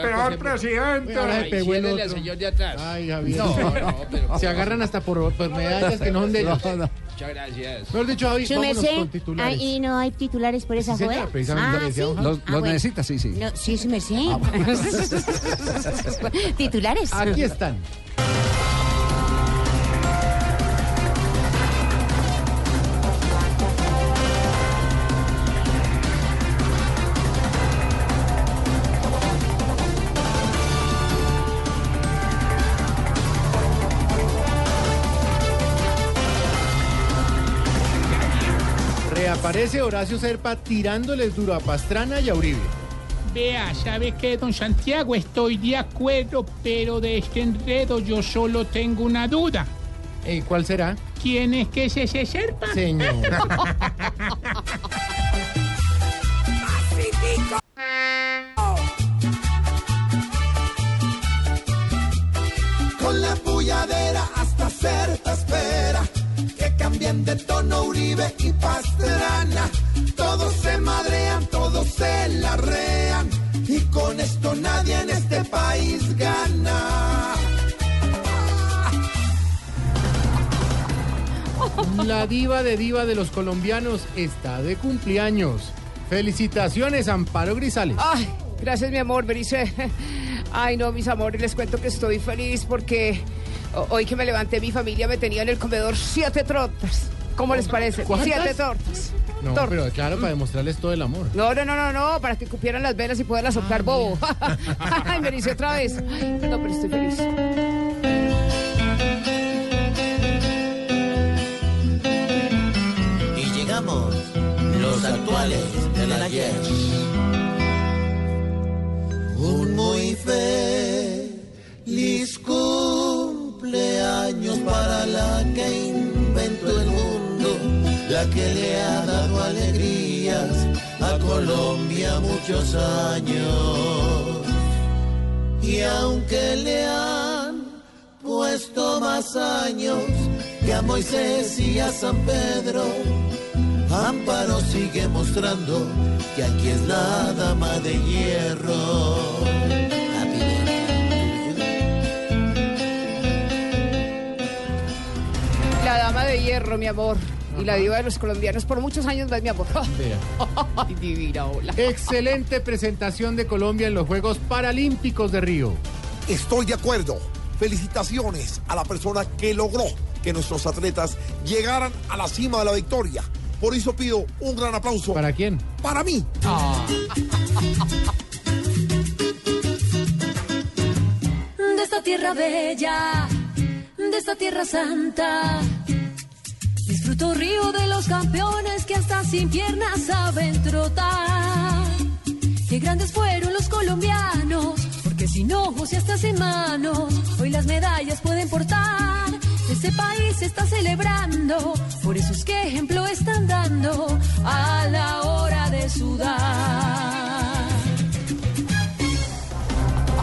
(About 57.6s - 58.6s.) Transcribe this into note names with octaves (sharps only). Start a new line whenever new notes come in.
C4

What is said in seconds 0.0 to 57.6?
peor presidente. Ahora se Ay, pegó el ciérrele al señor de atrás. Ay, Javier. No, no, pero. Se agarran hasta por, por medallas que no son de ellos. Muchas gracias. Mejor dicho, vámonos merced, con titulares. ahí no hay titulares por esa Sí, señora, joda. precisamente Ah, sí. decía, Los, Ah, los bueno. necesita, sí, sí. No, sí, su merced. titulares. Aquí están. Reaparece Horacio Serpa tirándoles duro a Pastrana y a Uribe. Vea, ¿sabe qué, don Santiago? Estoy de acuerdo, pero de este enredo yo solo tengo una duda. ¿Y cuál será? ¿Quién es que es ese serpa? Señor.